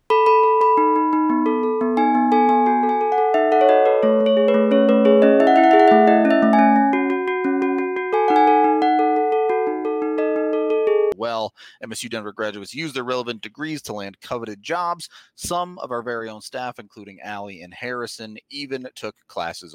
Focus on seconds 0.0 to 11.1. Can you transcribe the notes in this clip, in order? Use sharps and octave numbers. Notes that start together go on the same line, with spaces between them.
A4 B5
A4 B5
A4
A4 B5
D#4
D#4
D#4
B3
A4
A4
B3
D#4 G#5
B3
A4 G#5
B3 G#5
F#4 G#5
A4
G#5
A4
F#5
A4
D#4 E5
A4 F#5
C#5
F#4 D#5
A4 B4
A3 C#5
A3
C#5
G#4
B4
A3
C#4 C#5
A3 B4
G#4 C#5
C#4 D#5
E4 E5
F#5
E4 E5
F#5
G#4 E5
F#5
A3 E5
E4 D#5
C#4
E5
A3
G#5
C#4
C#4
F#4
F#4
F#4
C#4
F#4
F#4
F#4
A4 G#5
D#4 F#5
G#5
A4
D#4
D#4 F#5
A4
A4
A4
F#4
D#4
A4
D#4
A4 D#5
D#4
A4
A4
G#4